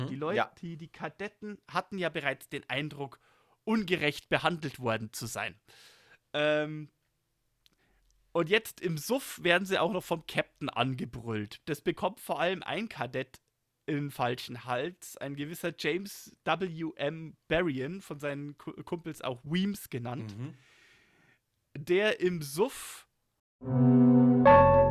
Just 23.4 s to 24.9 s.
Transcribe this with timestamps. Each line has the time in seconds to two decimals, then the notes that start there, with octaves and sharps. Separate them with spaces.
23.65 C3 B3
24.46 F1 C#5 A5